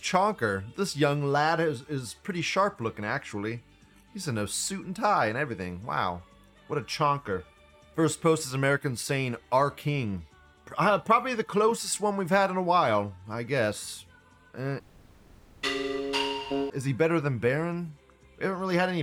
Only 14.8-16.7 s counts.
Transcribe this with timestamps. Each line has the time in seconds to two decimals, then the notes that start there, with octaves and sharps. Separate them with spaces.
15.64 C#3 G4
16.13 A#5
16.51 C#3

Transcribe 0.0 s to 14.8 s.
chonker. This young lad is, is pretty sharp looking actually. He's in a suit and tie and everything. Wow. What a chonker. First post is American saying our king. Uh, probably the closest one we've had in a while, I guess. Uh,